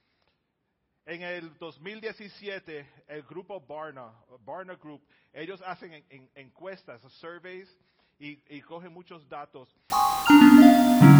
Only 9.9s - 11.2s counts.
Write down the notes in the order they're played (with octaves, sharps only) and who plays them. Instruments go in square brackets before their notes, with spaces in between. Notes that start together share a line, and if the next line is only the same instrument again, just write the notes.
[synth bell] G5 G#5 C6 C#6 D#6
D4 A5 A#5 F6 F7
B3 C#4
D#5 F5
D3 F#3 C#4 E4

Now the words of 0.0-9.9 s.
En el 2017, el grupo Barna, Barna Group, ellos hacen encuestas, surveys, y, cogen muchos datos,